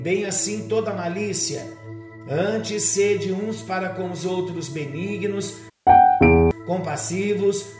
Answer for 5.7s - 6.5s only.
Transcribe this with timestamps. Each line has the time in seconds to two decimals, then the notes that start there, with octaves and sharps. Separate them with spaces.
5.87 F#5 G5
6.21 E2 D7